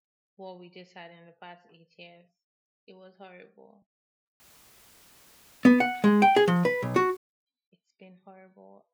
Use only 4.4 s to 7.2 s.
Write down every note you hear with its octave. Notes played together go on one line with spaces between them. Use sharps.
B3
F#5
G#3
G5
G#4
F3
B4
B1
F#4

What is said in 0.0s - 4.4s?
what we just had in the past eight years. It was horrible.